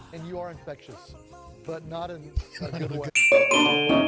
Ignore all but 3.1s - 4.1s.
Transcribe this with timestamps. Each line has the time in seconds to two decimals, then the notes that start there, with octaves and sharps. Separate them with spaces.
3.15 D7 E7 F7
3.32 C#5
3.51 D4 B5 C6 D#7 G7
3.66 D3
3.89 E2 C#4 D#4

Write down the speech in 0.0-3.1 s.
and you are infectious, but not in a good way.